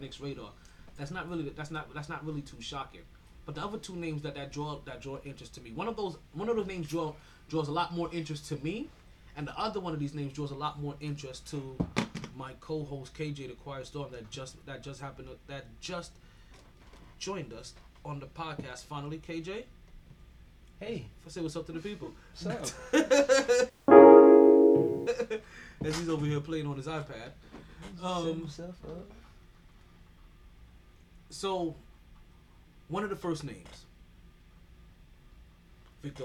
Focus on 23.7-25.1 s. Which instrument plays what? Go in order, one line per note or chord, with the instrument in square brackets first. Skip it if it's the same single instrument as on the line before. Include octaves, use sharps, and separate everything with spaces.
[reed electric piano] C#4 E4 F4 G#4 A#4